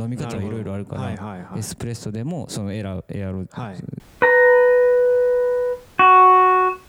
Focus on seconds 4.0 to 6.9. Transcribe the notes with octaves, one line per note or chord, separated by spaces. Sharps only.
B4 A#5
F#4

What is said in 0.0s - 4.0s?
飲み方はいろいろあるかなるほどはいはいはい。らエスプレッソでもそのエラエアロはい。